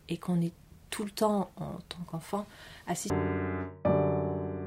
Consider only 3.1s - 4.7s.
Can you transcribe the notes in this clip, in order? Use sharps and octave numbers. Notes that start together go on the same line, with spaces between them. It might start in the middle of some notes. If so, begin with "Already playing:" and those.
Already playing: F#2 D3 G3
F#2 D3 G3 D5